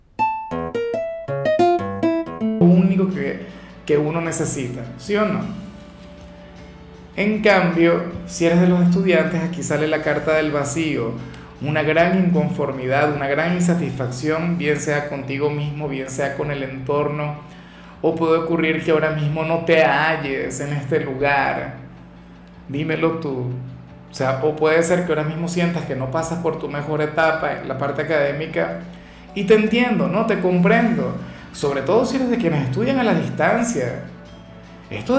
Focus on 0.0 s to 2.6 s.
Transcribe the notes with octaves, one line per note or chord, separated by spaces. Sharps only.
A5
E2
A#4
E5
C#3
D#5
F4
G2
E4
E2
A3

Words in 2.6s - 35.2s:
único que, que uno necesita, ¿sí o no? En cambio, si eres de los estudiantes, aquí sale la carta del vacío una gran inconformidad, una gran insatisfacción, bien sea contigo mismo, bien sea con el entorno, o puede ocurrir que ahora mismo no te halles en este lugar. Dímelo tú. O sea, o puede ser que ahora mismo sientas que no pasas por tu mejor etapa en la parte académica y te entiendo, ¿no? Te comprendo. Sobre todo si eres de quienes estudian a la distancia. Esto